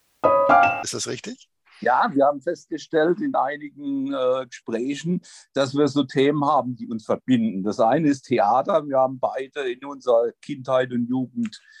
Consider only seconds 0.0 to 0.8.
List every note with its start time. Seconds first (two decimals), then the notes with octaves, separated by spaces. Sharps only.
0.24 C#5 B5 D#6
0.49 F5 G5 G#5 D6 F6
0.63 E7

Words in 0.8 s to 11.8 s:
Ist das richtig? Ja, wir haben festgestellt in einigen äh, Gesprächen, dass wir so Themen haben, die uns verbinden. Das eine ist Theater. Wir haben beide in unserer Kindheit und Jugend